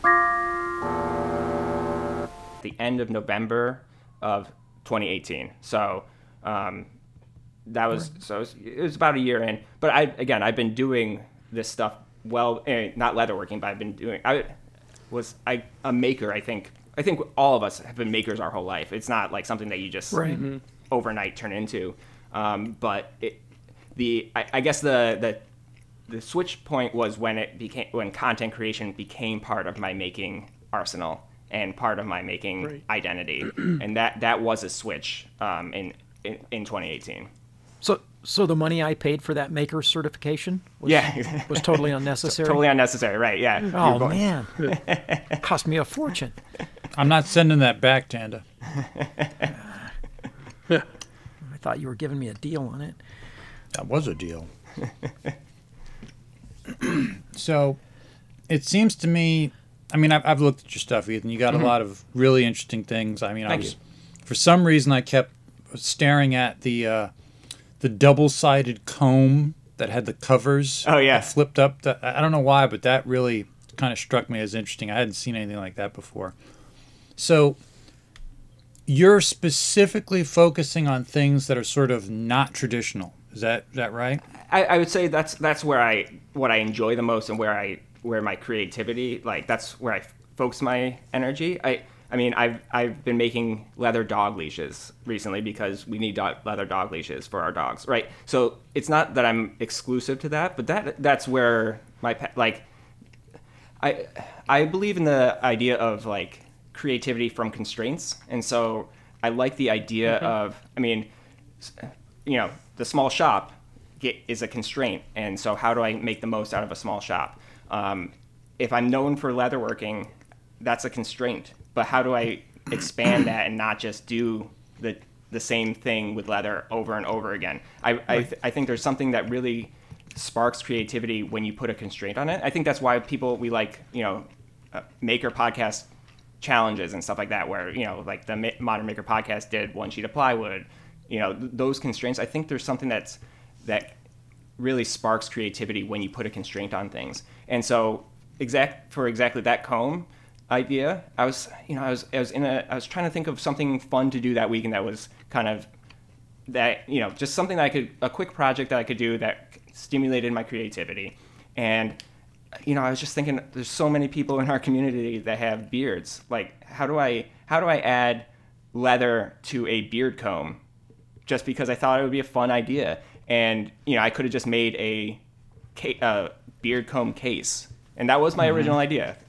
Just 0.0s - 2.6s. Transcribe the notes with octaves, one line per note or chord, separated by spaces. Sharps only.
F4 D6 G#6 A#6
E2 A#2 A4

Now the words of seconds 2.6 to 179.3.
the end of November of 2018. So um, that was so it was, it was about a year in. But I again, I've been doing this stuff well, eh, not leatherworking, but I've been doing. I was I a maker. I think I think all of us have been makers our whole life. It's not like something that you just Right. overnight turn into. Um, but it, the I, I guess the the the switch point was when it became when content creation became part of my making arsenal and part of my making Right. identity, and that that was a switch um, in, in in 2018. So, so the money I paid for that maker certification was, Yeah. was totally unnecessary. Totally unnecessary, right? Yeah. Oh going- man, cost me a fortune. I'm not sending that back, Tanda. I thought you were giving me a deal on it. That was a deal. so, it seems to me. I mean, I've, I've looked at your stuff, Ethan. You got a lot of really interesting things. I mean, I was, you. for some reason, I kept staring at the uh, the double-sided comb that had the covers. Oh, yeah. flipped up. I don't know why, but that really kind of struck me as interesting. I hadn't seen anything like that before. So, you're specifically focusing on things that are sort of not traditional. Is that is that right? I, I would say that's that's where I what I enjoy the most and where I where my creativity like that's where I focus my energy. I I mean I've I've been making leather dog leashes recently because we need dog, leather dog leashes for our dogs, right? So it's not that I'm exclusive to that, but that that's where my pa- like I I believe in the idea of like creativity from constraints, and so I like the idea of I mean, you know, the small shop get, is a constraint, and so how do I make the most out of a small shop? Um, if I'm known for leatherworking, that's a constraint, but how do I expand that and not just do the the same thing with leather over and over again? I I, th- I think there's something that really sparks creativity when you put a constraint on it. I think that's why people we like you know uh, maker podcast challenges and stuff like that, where you know like the Ma- Modern Maker podcast did one sheet of plywood. You know th- those constraints. I think there's something that's that really sparks creativity when you put a constraint on things. And so exact for exactly that comb idea, I was you know I was I was in a I was trying to think of something fun to do that week, and that was kind of that you know just something that I could a quick project that I could do that stimulated my creativity. And you know I was just thinking there's so many people in our community that have beards. Like how do I how do I add leather to a beard comb just because I thought it would be a fun idea? And you know I could have just made a uh, beard comb case. And that was my original idea